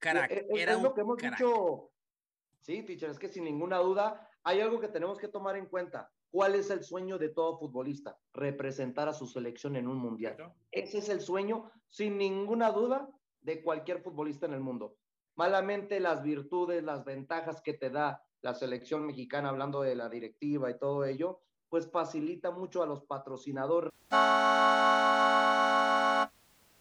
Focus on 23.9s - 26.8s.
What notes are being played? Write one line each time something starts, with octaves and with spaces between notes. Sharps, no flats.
A3 C#4 F#5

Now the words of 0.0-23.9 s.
es, lo que hemos dicho. Sí, teacher, es que sin ninguna duda hay algo que tenemos que tomar en cuenta. ¿Cuál es el sueño de todo futbolista? Representar a su selección en un mundial. Ese es el sueño, sin ninguna duda, de cualquier futbolista en el mundo. Malamente las virtudes, las ventajas que te da la selección mexicana, hablando de la directiva y todo ello, pues facilita mucho a los patrocinadores.